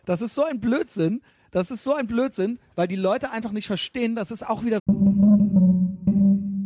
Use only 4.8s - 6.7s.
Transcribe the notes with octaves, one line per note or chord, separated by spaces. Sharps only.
G3
G3
G#3
G3
F#3
G3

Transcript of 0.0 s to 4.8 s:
Das ist so ein Blödsinn. Das ist so ein Blödsinn, weil die Leute einfach nicht verstehen, das ist auch wieder